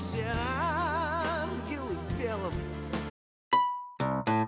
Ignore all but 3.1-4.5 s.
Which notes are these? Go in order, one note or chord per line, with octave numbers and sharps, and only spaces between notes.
B5
C2
A2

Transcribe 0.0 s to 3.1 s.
все ангелы в белом,